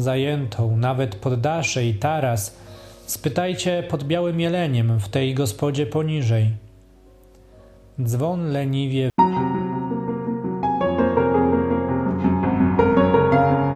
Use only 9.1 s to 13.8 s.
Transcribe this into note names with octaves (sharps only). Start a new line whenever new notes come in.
F#3 A#5
C3
F#3
C3
A#3
A#3
A#3
F#3
C3 G#5
F2 C#5
A#3 C5
C3 A#4
F2 G#4
A#3
A#3
C3
F#2
F#2
G#1
F#2
G#1 A#4
F#2 C#5
C#3 A#4
C#3 F5
C#3